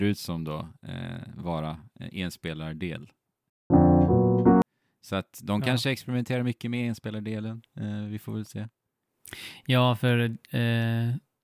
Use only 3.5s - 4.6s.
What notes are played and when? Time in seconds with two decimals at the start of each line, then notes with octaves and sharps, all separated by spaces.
3.70 F2 D3 F3
4.08 A#2 F#3 B3
4.45 F#3 A#3 C#4 F#4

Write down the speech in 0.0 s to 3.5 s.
ut som då, eh, vara enspelardel.